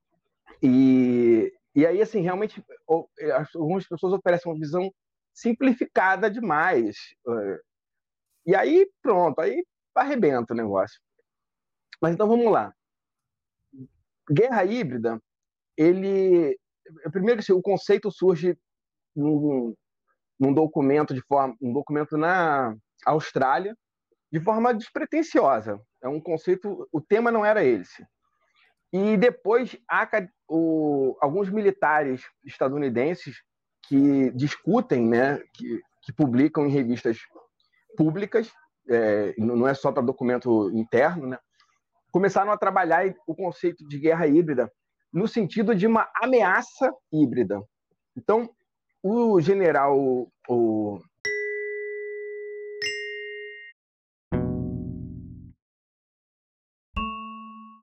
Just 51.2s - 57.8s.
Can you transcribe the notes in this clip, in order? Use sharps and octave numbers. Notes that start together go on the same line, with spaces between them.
G#4 B6
A#6 C7 F7
F1 A#1 B2
A3 C#6 E7 F7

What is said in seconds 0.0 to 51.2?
E, e aí, assim, realmente, algumas pessoas oferecem uma visão simplificada demais. É, e aí, pronto, aí arrebenta o negócio. Mas então vamos lá. Guerra híbrida, ele. Primeiro, assim, o conceito surge num, num documento de forma. um documento na Austrália, de forma despretensiosa. É um conceito, o tema não era esse. E depois há o, alguns militares estadunidenses que discutem, né, que, que publicam em revistas públicas, é, não é só para documento interno, né, começaram a trabalhar o conceito de guerra híbrida no sentido de uma ameaça híbrida. Então, o general, o,